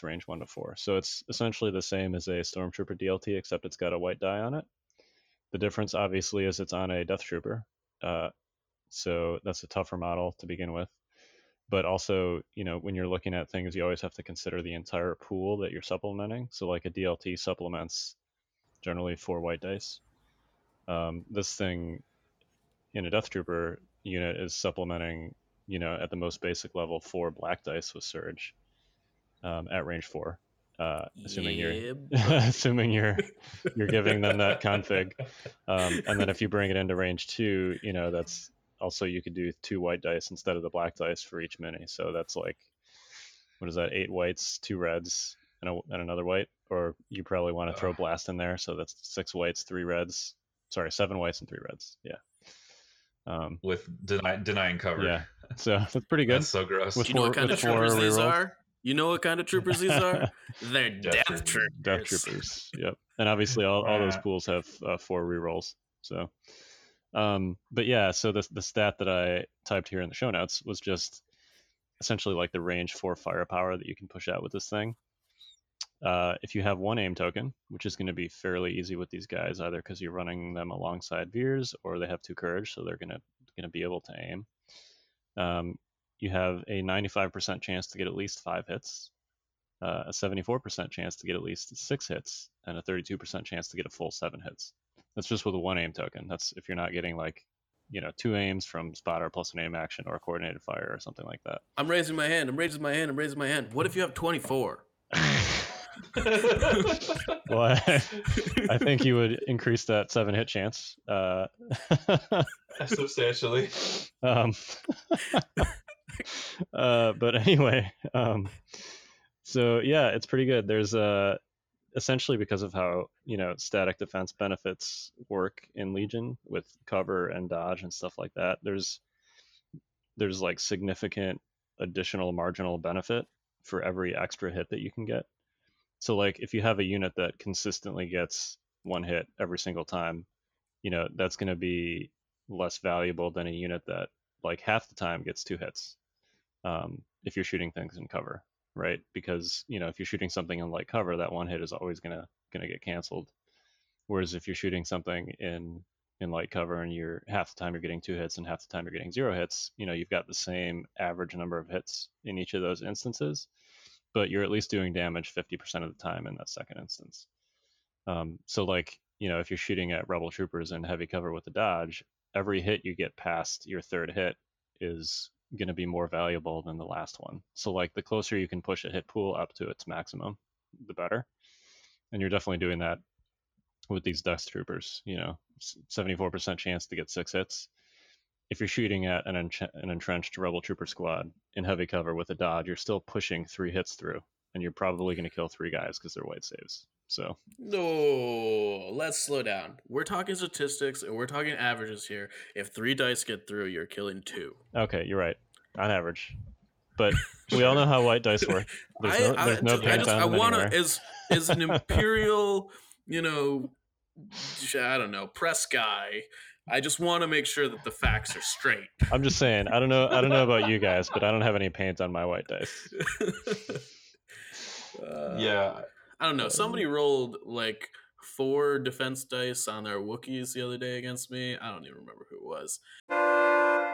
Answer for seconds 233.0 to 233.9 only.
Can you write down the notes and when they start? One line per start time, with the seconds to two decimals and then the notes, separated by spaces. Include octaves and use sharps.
233.10 D4 F4 B4 C5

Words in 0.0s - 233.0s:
range 1 to 4. So it's essentially the same as a Stormtrooper DLT, except it's got a white die on it. The difference, obviously, is it's on a Death Trooper. Uh, so that's a tougher model to begin with. But also, you know, when you're looking at things, you always have to consider the entire pool that you're supplementing. So, like a DLT supplements generally four white dice. Um, this thing in a Death Trooper unit is supplementing you know, at the most basic level, four black dice with Surge um, at range four. Uh, assuming Yeah, you're assuming you're you're giving them that config, um, and then if you bring it into range two, you know that's also you could do two white dice instead of the black dice for each mini. So that's like what is that? Eight whites, two reds, and, a, and another white. Or you probably want to throw blast in there, so that's six whites, three reds. Sorry, seven whites and three reds. Yeah. Um, with deny, denying cover. yeah. So that's pretty good. That's so gross. With Do you know what kind of with troopers these rerolls? are? You know what kind of troopers these are? They're Death death, troopers. Death Troopers. Yep. And obviously, all, all those pools have uh, four rerolls. So, um, but yeah, so the the stat that I typed here in the show notes was just essentially like the range for firepower that you can push out with this thing. Uh, if you have one aim token, which is going to be fairly easy with these guys, either because you're running them alongside Veers or they have two courage, so they're gonna gonna be able to aim. Um, you have a 95% chance to get at least five hits, uh, a 74% chance to get at least six hits, and a 32% chance to get a full seven hits. That's just with a one aim token. That's if you're not getting like, you know, two aims from spotter plus an aim action or a coordinated fire or something like that. I'm raising my hand. I'm raising my hand. I'm raising my hand. What if you have 24? Well, I, I think you would increase that seven hit chance. Uh, substantially. um, uh, but anyway, um, so yeah, it's pretty good. There's uh, essentially because of how you know static defense benefits work in Legion with cover and dodge and stuff like that. There's there's like significant additional marginal benefit for every extra hit that you can get. So like if you have a unit that consistently gets one hit every single time, you know, that's going to be less valuable than a unit that like half the time gets two hits. Um, if you're shooting things in cover, right? Because, you know, if you're shooting something in light cover, that one hit is always going to get canceled. Whereas if you're shooting something in in light cover and you're half the time you're getting two hits and half the time you're getting zero hits, you know, you've got the same average number of hits in each of those instances, but you're at least doing damage 50% of the time in that second instance. Um, so like, you know, if you're shooting at rebel troopers in heavy cover with a dodge, every hit you get past your third hit is going to be more valuable than the last one. So like the closer you can push a hit pool up to its maximum, the better. And you're definitely doing that with these dust troopers, you know, 74% chance to get six hits. If you're shooting at an, an entrenched rebel trooper squad in heavy cover with a dodge, you're still pushing three hits through, and you're probably going to kill three guys because they're white saves. So No, let's slow down. We're talking statistics and we're talking averages here. If three dice get through, you're killing two. okay, you're right on average, but we all know how white dice work. There's no, I, there's no I, paint I just I want to as as an imperial, you know, I don't know, press guy. I just want to make sure that the facts are straight. I'm just saying. I don't know. I don't know about you guys, but I don't have any paint on my white dice. Uh, yeah, I don't know. Somebody rolled like four defense dice on their Wookiees the other day against me. I don't even remember who it was.